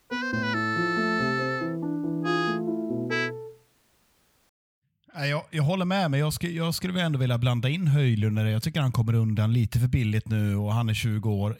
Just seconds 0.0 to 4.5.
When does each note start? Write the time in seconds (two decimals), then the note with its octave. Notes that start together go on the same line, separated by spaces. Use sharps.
0.11 B3 B4
0.22 C5
0.32 A2 C5
0.43 B4
0.53 E4 A4
0.76 F3
0.96 A3
1.19 C3
1.39 C4
1.60 E3
1.82 D4
2.03 E3
2.25 F4 G#4
2.47 A3
2.67 E4
2.89 B2
3.10 E4 A4